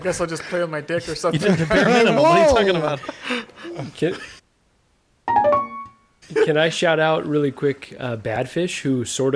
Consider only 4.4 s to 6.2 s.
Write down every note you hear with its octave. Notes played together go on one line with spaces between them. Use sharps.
A#5
G#5
D5
C#6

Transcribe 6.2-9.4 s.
can I shout out really quick uh, Badfish, who sort